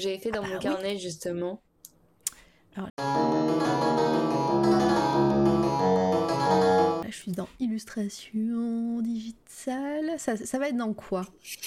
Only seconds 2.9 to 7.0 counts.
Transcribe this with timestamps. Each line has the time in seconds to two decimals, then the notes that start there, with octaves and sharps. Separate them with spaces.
2.98 C#3 C#4
3.15 D#2
3.32 D#2
3.48 E3
3.60 C#4
3.65 C#3 B3
3.81 D#2 C#4
3.97 D#2 D#4
4.14 E3
4.31 C#3
4.48 C#2
4.64 C#2 E4
4.71 F#4
4.80 E3 B3
4.89 C#4
4.96 C#3 D#4
5.13 C#2
5.30 C#2
5.46 E3
5.63 C#3
5.80 F#2
5.96 F#2
6.12 E3
6.29 C#3 E4
6.40 C#4
6.46 F#2
6.51 D#4
6.61 F#2 C#4
6.78 E3